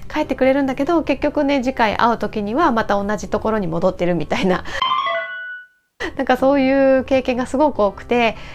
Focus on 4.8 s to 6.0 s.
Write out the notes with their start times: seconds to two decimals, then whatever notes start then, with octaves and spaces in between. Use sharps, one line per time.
4.82 C6
4.90 D6
4.98 C#6
5.06 E5
5.15 F#6